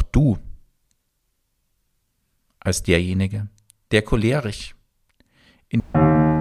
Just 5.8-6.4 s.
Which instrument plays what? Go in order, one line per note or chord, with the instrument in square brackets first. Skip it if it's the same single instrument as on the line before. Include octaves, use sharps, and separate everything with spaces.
[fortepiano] D#2